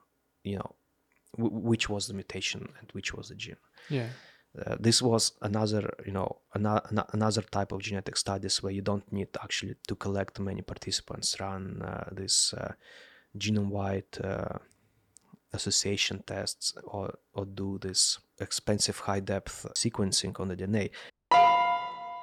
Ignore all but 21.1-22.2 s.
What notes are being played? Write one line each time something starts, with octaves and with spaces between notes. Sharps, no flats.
F5 B5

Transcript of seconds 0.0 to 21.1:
you know w- which was the mutation and which was the gene Yeah. uh, this was another you know ano- another type of genetic studies where you don't need actually to collect many participants run uh, this uh, genome wide uh, association tests or, or do this expensive high depth sequencing on the dna